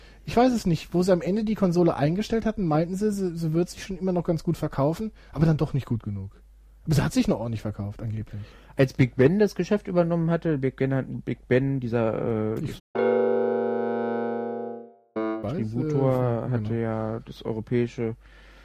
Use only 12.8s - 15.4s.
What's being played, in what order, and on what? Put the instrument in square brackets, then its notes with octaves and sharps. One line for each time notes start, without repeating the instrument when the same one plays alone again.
[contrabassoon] A#2 [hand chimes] G4 A4 B4
[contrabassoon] A2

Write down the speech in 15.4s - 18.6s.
weiß, Distributor, äh, hatte genau. ja das europäische